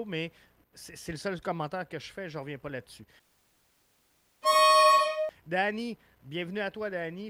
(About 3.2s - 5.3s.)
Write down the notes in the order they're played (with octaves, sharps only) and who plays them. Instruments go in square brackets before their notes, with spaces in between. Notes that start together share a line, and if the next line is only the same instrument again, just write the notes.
[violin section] D#5 [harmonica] C#6